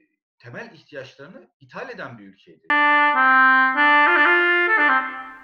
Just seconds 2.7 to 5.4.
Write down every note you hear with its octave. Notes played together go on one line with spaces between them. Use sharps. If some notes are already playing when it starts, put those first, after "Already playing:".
Already playing: D4
C4
D4
F4
D4
F4
A4
D4
C4